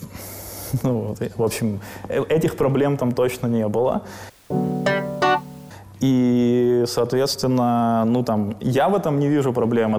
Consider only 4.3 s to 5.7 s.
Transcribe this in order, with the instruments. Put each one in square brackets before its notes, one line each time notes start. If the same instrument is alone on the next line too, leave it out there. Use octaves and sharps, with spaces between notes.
[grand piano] D3 F#3 B3
[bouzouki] G3
D4 F#4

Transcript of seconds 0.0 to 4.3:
ну, вот, в общем, э- этих проблем там точно не было.